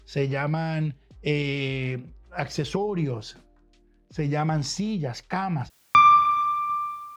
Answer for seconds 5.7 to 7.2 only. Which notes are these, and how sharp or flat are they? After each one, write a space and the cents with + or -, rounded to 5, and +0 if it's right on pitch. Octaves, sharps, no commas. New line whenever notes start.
D6 +10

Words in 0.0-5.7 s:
se llaman eh, accesorios, se llaman sillas, camas.